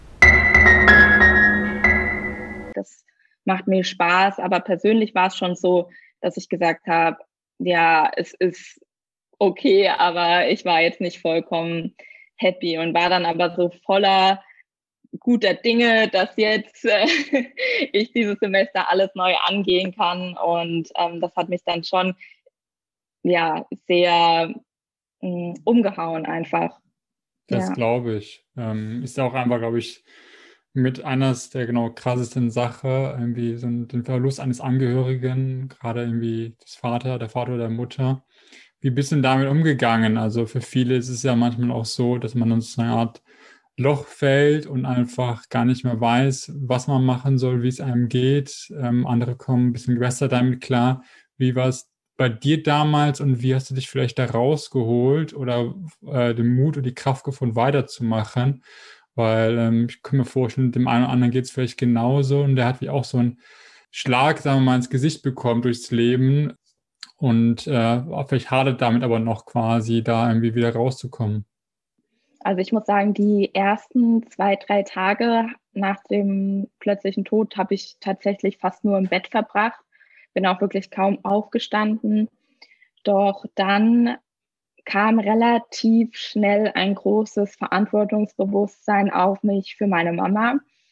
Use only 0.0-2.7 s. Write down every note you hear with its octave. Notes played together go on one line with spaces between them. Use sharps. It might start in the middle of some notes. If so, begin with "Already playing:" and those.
B6
B6
A#6
G#6
A#6
B6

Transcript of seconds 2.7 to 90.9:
Das macht mir Spaß. Aber persönlich war es schon so, dass ich gesagt habe, ja, es ist okay, aber ich war jetzt nicht vollkommen happy und war dann aber so voller guter Dinge, dass jetzt äh, ich dieses Semester alles neu angehen kann. Und ähm, das hat mich dann schon ja sehr mh, mm, umgehauen einfach. Das ja. glaube ich. Ähm, ist auch einfach, glaube ich, mit eines der genau krassesten Sache, irgendwie so den Verlust eines Angehörigen, gerade irgendwie des Vater, der Vater oder der Mutter. Wie bist du denn damit umgegangen? Also für viele ist es ja manchmal auch so, dass man uns eine Art Loch fällt und einfach gar nicht mehr weiß, was man machen soll, wie es einem geht. Ähm, andere kommen ein bisschen besser damit klar. Wie war es bei dir damals und wie hast du dich vielleicht da rausgeholt oder äh, den Mut und die Kraft gefunden, weiterzumachen? Weil ähm, ich kann mir vorstellen, dem einen oder anderen geht es vielleicht genauso und der hat wie auch so einen Schlag, sagen wir mal, ins Gesicht bekommen durchs Leben und äh, vielleicht hadert damit aber noch quasi da irgendwie wieder rauszukommen. Also ich muss sagen, die ersten zwei, drei Tage nach dem plötzlichen Tod habe ich tatsächlich fast nur im Bett verbracht, bin auch wirklich kaum aufgestanden. Doch dann kam relativ schnell ein großes Verantwortungsbewusstsein auf mich für meine Mama,